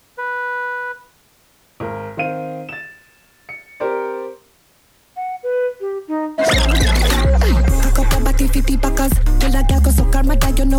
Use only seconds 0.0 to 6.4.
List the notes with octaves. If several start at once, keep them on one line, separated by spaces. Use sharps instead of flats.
B4
G#1 A#4
D#3 C4 F5 D#7
A6 E7
C#7
C4 G4 A#4 C5 D5
F#5
B4
G4
D#4